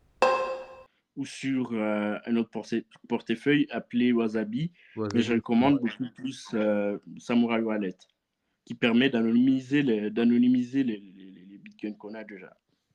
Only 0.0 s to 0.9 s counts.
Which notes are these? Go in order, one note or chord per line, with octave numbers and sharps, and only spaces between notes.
C5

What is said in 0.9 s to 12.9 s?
ou sur euh, un autre porte- portefeuille appelé Wasabi. Wasabi, Mais je recommande beaucoup plus euh, Samurai Wallet, qui permet d'anonymiser les, d'anonymiser les, les- les- les bitcoins qu'on a déjà.